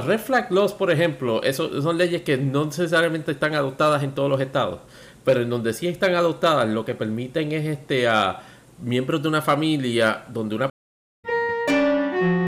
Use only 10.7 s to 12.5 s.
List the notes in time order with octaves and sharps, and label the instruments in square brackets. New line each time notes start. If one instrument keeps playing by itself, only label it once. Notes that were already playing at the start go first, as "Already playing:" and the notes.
[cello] A#4
[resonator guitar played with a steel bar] G3 D4 D5 [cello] C#4
[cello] F3 F#4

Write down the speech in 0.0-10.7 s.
red flag laws, por ejemplo, eso, son leyes que no necesariamente están adoptadas en todos los estados, pero en donde sí están adoptadas, lo que permiten es este a miembros de una familia donde una